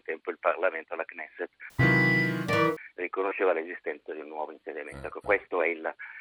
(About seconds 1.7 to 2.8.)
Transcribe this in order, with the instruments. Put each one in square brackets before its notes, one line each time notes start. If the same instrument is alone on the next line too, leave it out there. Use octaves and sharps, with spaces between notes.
[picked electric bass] C3 F#3 [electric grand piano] D#3 E3 F4 [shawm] B5
[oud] D#3 E3 [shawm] D5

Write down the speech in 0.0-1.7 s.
tempo il Parlamento, la Knesset,